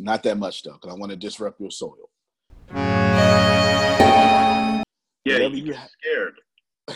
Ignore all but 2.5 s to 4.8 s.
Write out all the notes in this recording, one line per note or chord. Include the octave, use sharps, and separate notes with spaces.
F#2 A2 C#3 F#3
D#5
A3 G5 D#6